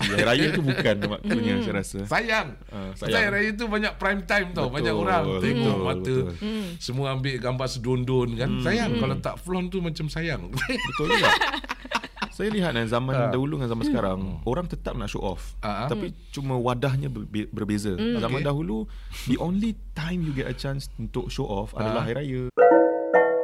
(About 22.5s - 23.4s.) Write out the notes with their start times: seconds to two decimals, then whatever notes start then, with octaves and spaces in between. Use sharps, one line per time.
22.57 A4 B4 C#5 F5
22.71 E4 C#5 D#5
23.14 B4 D#5 E5 F#5 A5 C#6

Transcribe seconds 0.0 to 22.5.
Hari Raya tu bukan waktunya saya rasa. Sayang. Ah, Sayang. sayang. Raya tu banyak prime time tau. Betul, banyak orang tengok betul, mata. betul. Semua ambil gambar sedondon kan. Sayang kalau tak flaunt tu macam sayang. Betul juga. Saya lihat kan zaman Ah. dahulu dengan zaman sekarang orang tetap nak show off. Ah. Tapi cuma wadahnya berbe- berbeza. Zaman Okay. dahulu the only time you get a chance untuk show off adalah hari raya.